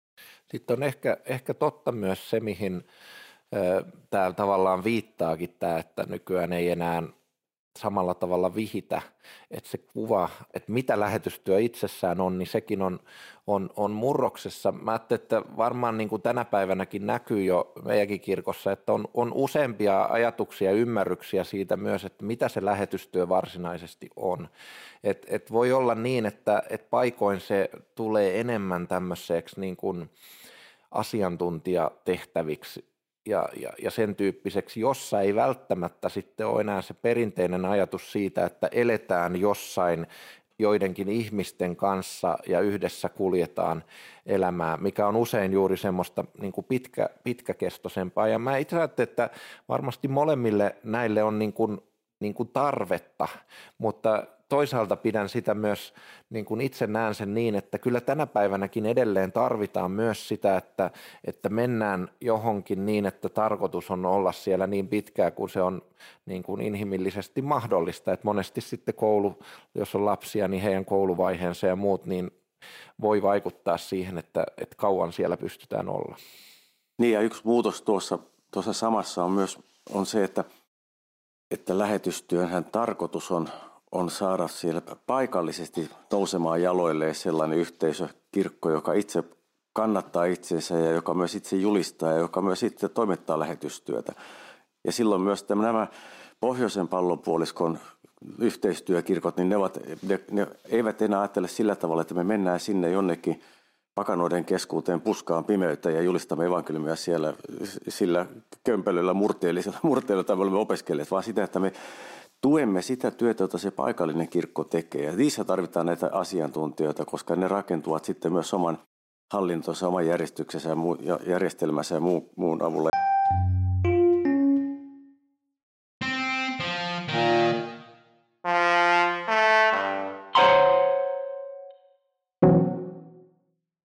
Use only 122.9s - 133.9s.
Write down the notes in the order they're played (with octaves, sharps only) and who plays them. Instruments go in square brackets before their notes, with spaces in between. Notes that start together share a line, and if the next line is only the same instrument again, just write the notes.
[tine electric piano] G5
F#2
F4
C#4
[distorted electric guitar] C4
F3
[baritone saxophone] A#2 [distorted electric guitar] D#3
[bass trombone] F3
A3
G2
[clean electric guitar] C5 C#5 E5 F#5 A#5 C6
[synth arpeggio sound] B2 E3 F#3 C4 C#4 F#4